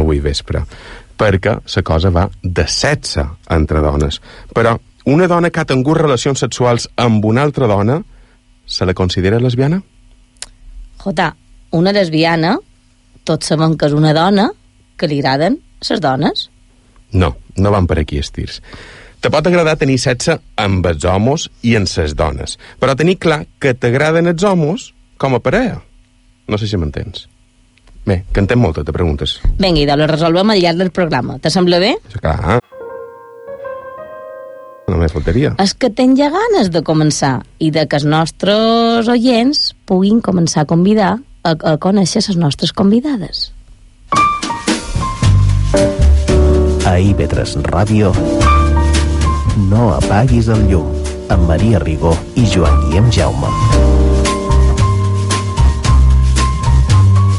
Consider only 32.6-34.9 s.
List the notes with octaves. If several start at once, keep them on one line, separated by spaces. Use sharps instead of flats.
C5
A#4
C5
C#5
C5
C5
D#5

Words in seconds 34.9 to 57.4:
no me faltaria. És que tenc ja ganes de començar i de que els nostres oients puguin començar a convidar a, a conèixer les nostres convidades. A IB3 Ràdio No apaguis el llum amb Maria Rigó i Joan Guillem Jaume.